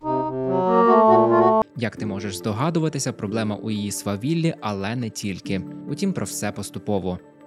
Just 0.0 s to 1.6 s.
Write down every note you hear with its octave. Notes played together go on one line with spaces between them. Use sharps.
C3 D#4
C3
F#3
A#3
A3 F#4
A#2 F#4
A3 F4
F#4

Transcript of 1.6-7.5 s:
Як ти можеш здогадуватися, проблема у її свавіллі, але не тільки. Утім, про все поступово.